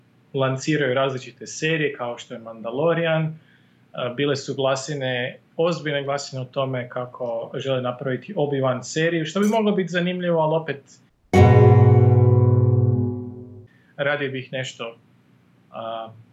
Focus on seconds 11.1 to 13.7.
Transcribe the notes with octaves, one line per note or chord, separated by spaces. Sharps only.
G#2 B2 E3 F#4 F#5